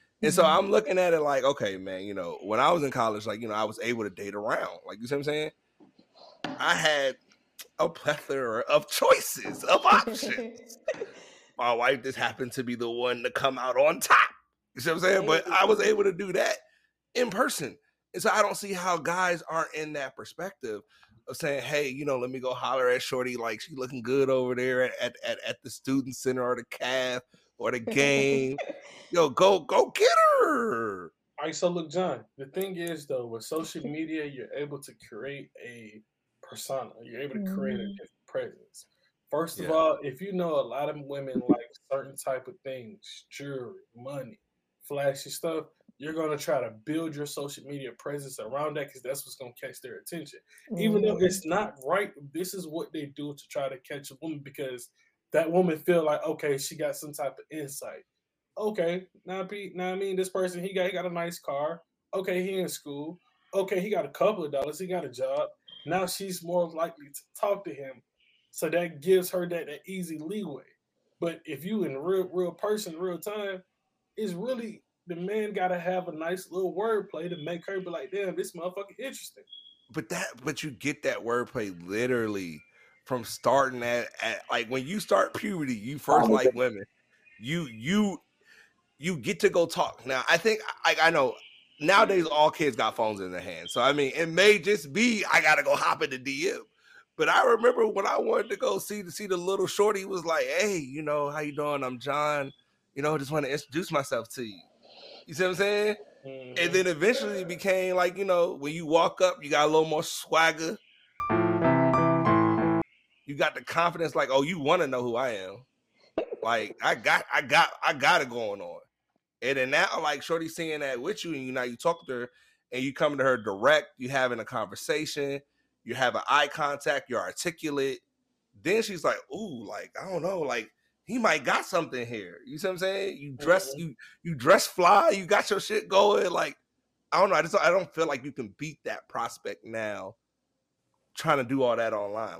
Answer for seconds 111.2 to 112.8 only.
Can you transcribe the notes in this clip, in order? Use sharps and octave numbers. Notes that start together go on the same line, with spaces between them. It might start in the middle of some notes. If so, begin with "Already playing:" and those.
Already playing: D6
A2 F3
C3 E3
C3 E3 D6
A2 E3 C6
A2 E3